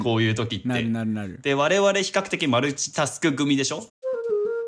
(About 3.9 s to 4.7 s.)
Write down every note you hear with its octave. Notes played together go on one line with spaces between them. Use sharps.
C5
A#4
A#4
G#4
A#4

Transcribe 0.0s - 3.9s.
こういう時って。なるなるなる。で我々比較的マルチタスク組でしょ？